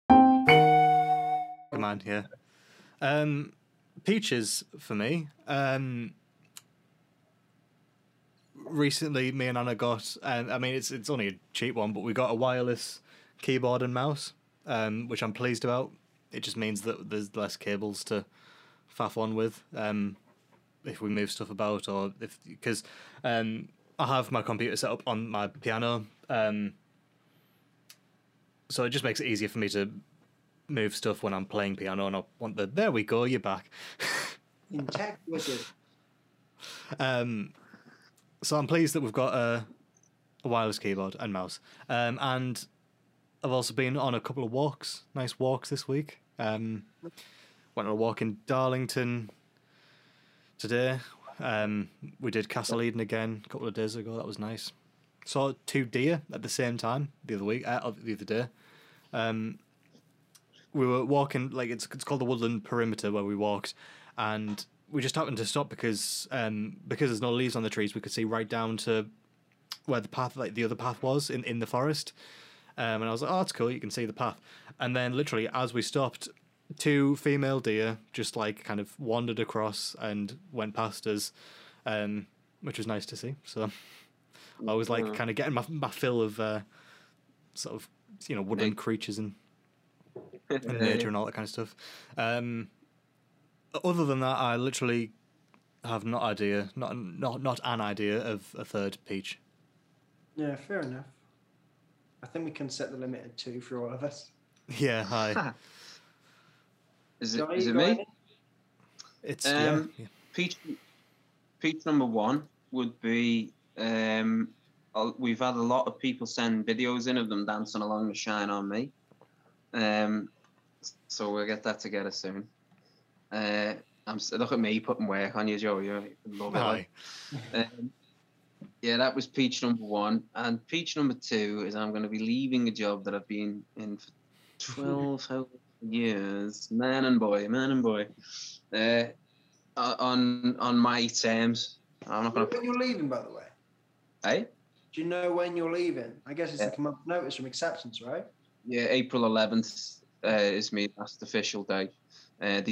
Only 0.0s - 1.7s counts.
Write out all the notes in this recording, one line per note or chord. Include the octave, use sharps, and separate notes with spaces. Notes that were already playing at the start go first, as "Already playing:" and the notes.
C4 G5
D#3 F#5 C#7 F#7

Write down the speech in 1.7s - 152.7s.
of mine, yeah. Um, peaches for me. Um, recently, me and Anna got, and I mean, it's it's only a cheap one, but we got a wireless keyboard and mouse, um, which I'm pleased about. It just means that there's less cables to faff on with um, if we move stuff about, or if because um, I have my computer set up on my piano. Um, so it just makes it easier for me to move stuff when I'm playing piano and I want the there we go, you're back. In tech wizard. um, so I'm pleased that we've got a, a wireless keyboard and mouse. Um, and I've also been on a couple of walks, nice walks this week. Um, went on a walk in Darlington today. Um, we did Castle Eden again a couple of days ago. That was nice. Saw two deer at the same time the other week, uh, the other day. Um, we were walking like it's it's called the Woodland Perimeter where we walked, and we just happened to stop because um because there's no leaves on the trees. We could see right down to where the path like the other path was in in the forest. Um, and I was like, oh, that's cool. You can see the path. And then literally as we stopped, two female deer just like kind of wandered across and went past us, um, which was nice to see. So I was like kind of getting my my fill of uh, sort of you know woodland Big. creatures and and nature and all that kind of stuff. Um, other than that, I literally have not idea, not not not an idea of a third peach. Yeah, fair enough. I think we can set the limit at two for all of us. Yeah, hi. Is it, it me? any? It's Um, yeah, yeah. Peach, peach number one would be. Um, we've had a lot of people send videos in of them dancing along the Shine on Me. Um, so we'll get that together soon. Uh, I'm look at me putting work on you, Joe. You love it. Um, yeah, that was peach number one, and peach number two is I'm going to be leaving a job that I've been in for twelve years, man and boy, man and boy. Uh, on on my terms. I'm not Do you know going when you're leaving, by the way? To. Hey, Do you know when you're leaving? I guess it's Yeah. like a month notice from acceptance, right? yeah, April 11th uh, is my last official day. Uh, they